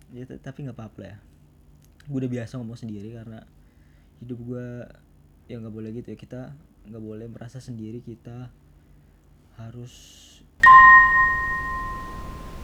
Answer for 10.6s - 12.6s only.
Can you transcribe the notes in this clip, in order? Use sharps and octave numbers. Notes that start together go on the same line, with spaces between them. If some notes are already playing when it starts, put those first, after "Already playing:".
C6 A#6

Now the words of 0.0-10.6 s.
Ya tapi nggak apa-apa ya. Gue udah biasa ngomong sendiri karena hidup gue ya nggak boleh gitu ya. Kita nggak boleh merasa sendiri kita harus